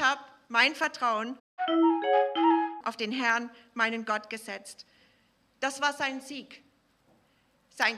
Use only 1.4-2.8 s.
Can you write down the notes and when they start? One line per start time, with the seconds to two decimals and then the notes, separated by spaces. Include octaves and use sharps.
1.59 F#5
1.68 E4 E5
1.82 A#5
1.90 G#5
2.02 G#4 C#5 F#5
2.13 G#5
2.35 E4 G#5
2.44 A#5
2.51 G#5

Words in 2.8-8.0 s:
auf den Herrn, meinen Gott gesetzt. Das war sein Sieg. Sein